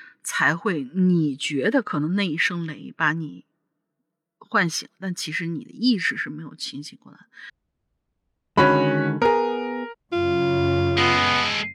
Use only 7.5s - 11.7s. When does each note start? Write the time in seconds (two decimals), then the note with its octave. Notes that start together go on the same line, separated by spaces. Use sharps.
8.57 D3 D#3 G#3 C#4 F#4 B5
9.22 B3 G#4 A#4
10.12 F#2 C#3 F4
10.98 G#3 B3 A4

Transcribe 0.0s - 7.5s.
才会你觉得可能那一声雷把你唤醒，但其实你的意识是没有清醒过来，